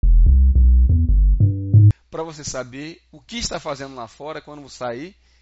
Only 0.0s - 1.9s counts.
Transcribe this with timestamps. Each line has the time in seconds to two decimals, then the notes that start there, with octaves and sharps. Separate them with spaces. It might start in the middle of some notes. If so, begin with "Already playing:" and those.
0.03 E1
0.26 C2
0.55 B1
0.89 E2
1.09 G1
1.40 G2
1.74 G#2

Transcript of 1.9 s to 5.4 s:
para você saber o que está fazendo lá fora quando você sair,